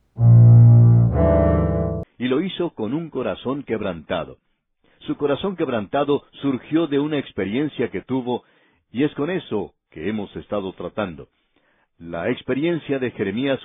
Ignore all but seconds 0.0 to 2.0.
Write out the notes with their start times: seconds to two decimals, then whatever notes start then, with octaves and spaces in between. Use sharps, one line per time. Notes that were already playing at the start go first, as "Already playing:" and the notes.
0.19 A#1 A#2
1.13 D#2 G#2 D3 E3 G3